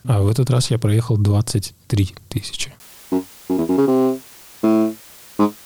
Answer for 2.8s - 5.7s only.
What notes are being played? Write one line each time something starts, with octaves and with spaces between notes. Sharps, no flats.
F#2
F#2
E2
F#2
C#3
C3
A2
G#2